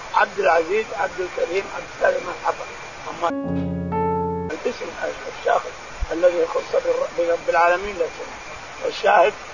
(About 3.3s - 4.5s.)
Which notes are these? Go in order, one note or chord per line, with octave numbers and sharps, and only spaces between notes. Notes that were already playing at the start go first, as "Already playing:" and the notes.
Already playing: C#4 C#5
F2 C#3
A4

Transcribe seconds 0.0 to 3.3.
عبد العزيز عبد الكريم عبد الكريم مرحبا. أما